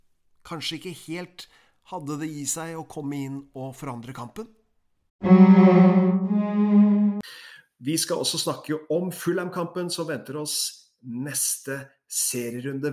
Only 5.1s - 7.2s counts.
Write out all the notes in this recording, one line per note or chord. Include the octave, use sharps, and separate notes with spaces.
F#3 G3
G#3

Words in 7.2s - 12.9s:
Vi skal også snakke om Fulham-kampen som venter oss neste serierunde.